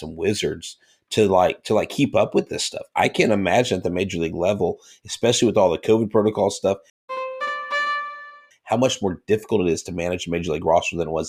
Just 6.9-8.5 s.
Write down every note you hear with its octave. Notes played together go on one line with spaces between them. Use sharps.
C5
D5
D5